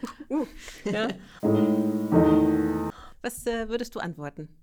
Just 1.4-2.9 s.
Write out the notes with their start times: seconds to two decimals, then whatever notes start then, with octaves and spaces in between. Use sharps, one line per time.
1.43 A2 G#3 D#4
2.12 E2 D#3 A3 D#4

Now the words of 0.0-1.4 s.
uh, ja.